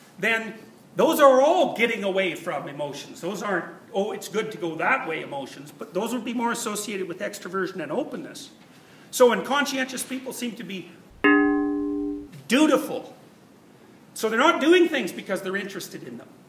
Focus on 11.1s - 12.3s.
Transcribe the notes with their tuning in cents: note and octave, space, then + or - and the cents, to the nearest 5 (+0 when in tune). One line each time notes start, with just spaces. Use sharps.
D4 +0 G#4 -40